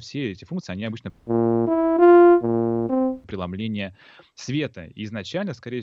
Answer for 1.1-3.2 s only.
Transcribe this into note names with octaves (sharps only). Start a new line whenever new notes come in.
A#2
E4
F4
A#2
C4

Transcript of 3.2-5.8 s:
преломление света. И изначально, скорее